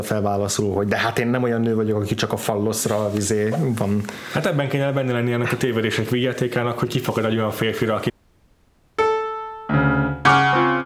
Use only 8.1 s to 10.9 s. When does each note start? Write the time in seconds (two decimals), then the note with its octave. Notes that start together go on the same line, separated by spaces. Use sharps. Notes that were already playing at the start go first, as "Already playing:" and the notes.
8.99 A4
9.69 D2 C#3
10.25 C#3 F#5 D6 F6
10.53 C4 F4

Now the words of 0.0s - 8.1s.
fel válaszul, hogy de hát én nem olyan nő vagyok, aki csak a falloszra vizé van. Hát ebben kéne benne lenni ennek a tévedések vigyátékának, hogy kifakad egy olyan férfira, aki